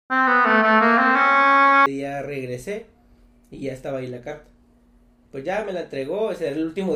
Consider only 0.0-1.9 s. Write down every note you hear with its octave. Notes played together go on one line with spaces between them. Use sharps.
C4
B3
A3
A3
A#3
C4
C#4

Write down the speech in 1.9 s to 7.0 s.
día regresé y ya estaba ahí la carta. Pues ya me la entregó, ese era el último